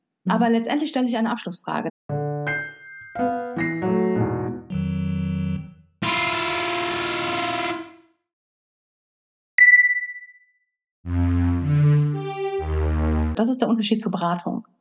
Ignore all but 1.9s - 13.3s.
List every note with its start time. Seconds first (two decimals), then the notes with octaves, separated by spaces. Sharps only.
2.09 D3
2.47 G6 C7
3.15 B3 F5
3.56 E3 A#6 C7
3.82 F#3 A3
4.16 E2 G#2 B2
4.70 F2 D#3 F#3
6.03 E4 F4
9.58 B6
11.04 F2
11.60 D3
12.12 G4
12.58 D#2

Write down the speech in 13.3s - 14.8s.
Das ist der Unterschied zur Beratung.